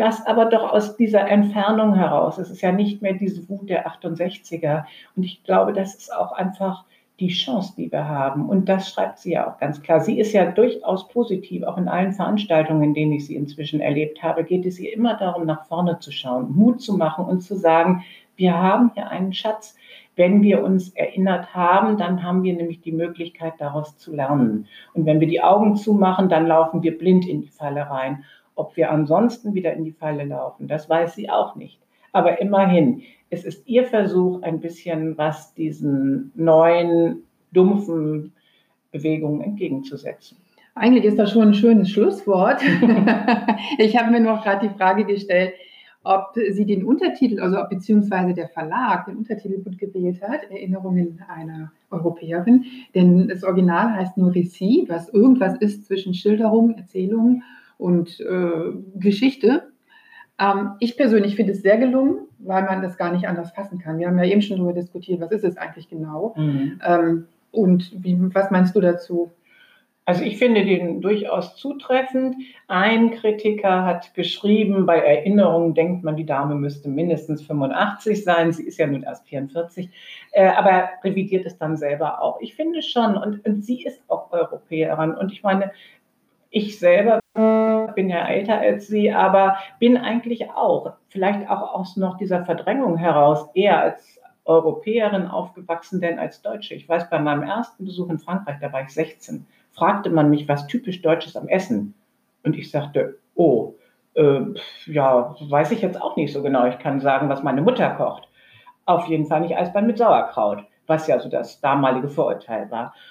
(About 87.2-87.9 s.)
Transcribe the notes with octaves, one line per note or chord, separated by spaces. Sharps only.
A3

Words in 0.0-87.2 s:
das aber doch aus dieser Entfernung heraus. Es ist ja nicht mehr diese Wut der 68er. Und ich glaube, das ist auch einfach die Chance, die wir haben. Und das schreibt sie ja auch ganz klar. Sie ist ja durchaus positiv, auch in allen Veranstaltungen, in denen ich sie inzwischen erlebt habe, geht es ihr immer darum, nach vorne zu schauen, Mut zu machen und zu sagen, wir haben hier einen Schatz. Wenn wir uns erinnert haben, dann haben wir nämlich die Möglichkeit, daraus zu lernen. Und wenn wir die Augen zumachen, dann laufen wir blind in die Falle rein. Ob wir ansonsten wieder in die Falle laufen, das weiß sie auch nicht. Aber immerhin, es ist ihr Versuch, ein bisschen was diesen neuen, dumpfen Bewegungen entgegenzusetzen. Eigentlich ist das schon ein schönes Schlusswort. ich habe mir noch gerade die Frage gestellt, ob sie den Untertitel, also ob beziehungsweise der Verlag den Untertitel gut gewählt hat, Erinnerungen einer Europäerin. Denn das Original heißt nur Récit, was irgendwas ist zwischen Schilderung, Erzählung und äh, Geschichte. Ähm, ich persönlich finde es sehr gelungen, weil man das gar nicht anders fassen kann. Wir haben ja eben schon darüber diskutiert, was ist es eigentlich genau. Mhm. Ähm, und wie, was meinst du dazu? Also ich finde den durchaus zutreffend. Ein Kritiker hat geschrieben, bei Erinnerungen denkt man, die Dame müsste mindestens 85 sein. Sie ist ja nun erst 44, äh, aber revidiert es dann selber auch. Ich finde schon, und, und sie ist auch Europäerin. Und ich meine, ich selber